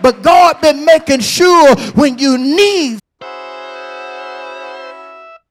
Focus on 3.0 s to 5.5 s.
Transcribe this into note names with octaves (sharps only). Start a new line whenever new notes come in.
C#4 E4 F#4 G#4 C5 E5 F#5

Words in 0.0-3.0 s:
but God been making sure when you need